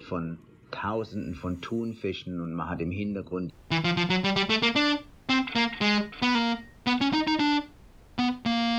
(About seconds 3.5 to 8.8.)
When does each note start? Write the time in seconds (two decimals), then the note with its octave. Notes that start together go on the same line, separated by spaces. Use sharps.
3.71 E3
3.84 F3
3.97 F3
4.10 F#3
4.24 G3
4.36 G3
4.50 A3
4.62 A#3
4.76 D4
5.29 C4
5.56 A#3
5.81 G#3
6.22 B3
6.35 A#3
6.87 B3
7.01 C#4
7.13 D#4
7.27 D#4
7.39 D4
8.19 B3
8.46 A#3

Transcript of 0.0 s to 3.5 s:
von Tausenden von Thunfischen und man hat im Hintergrund